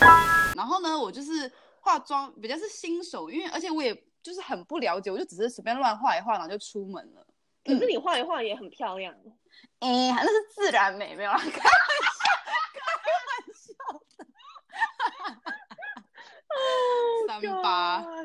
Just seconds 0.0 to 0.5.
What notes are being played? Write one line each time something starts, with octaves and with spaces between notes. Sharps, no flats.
B5 E6 G#6